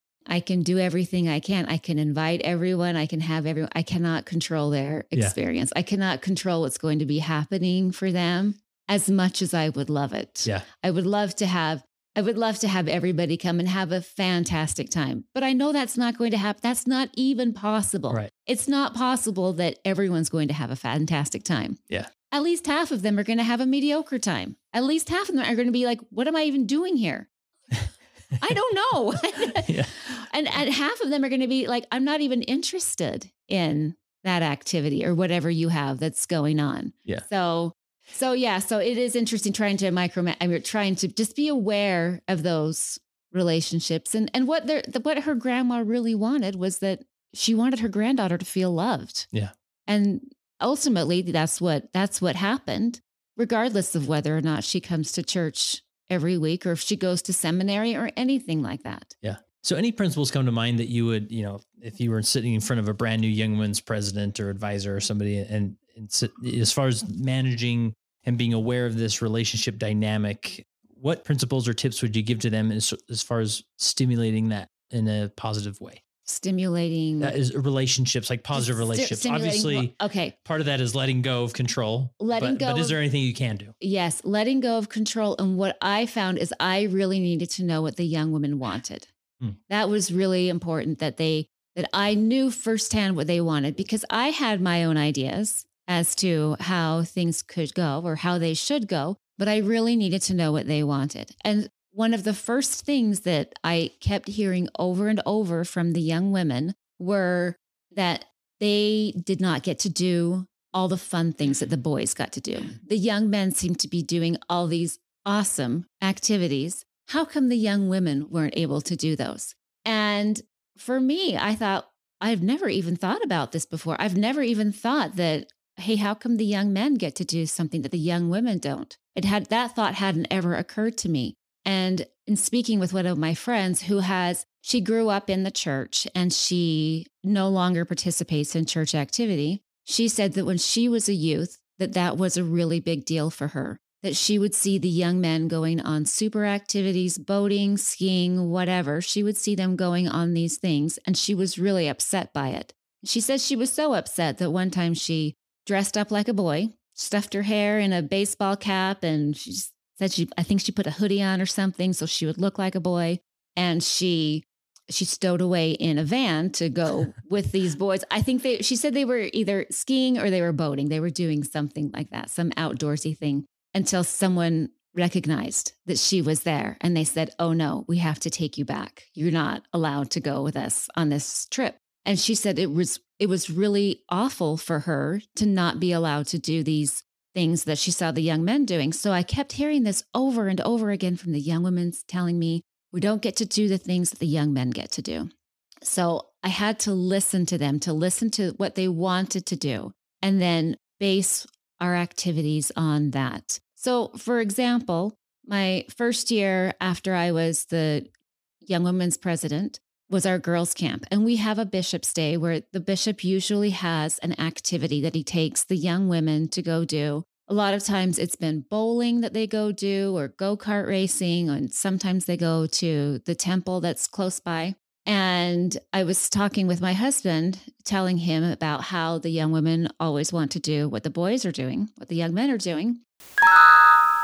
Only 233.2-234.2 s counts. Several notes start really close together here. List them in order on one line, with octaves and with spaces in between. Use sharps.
G#6 A#5 E6 F#6 D#6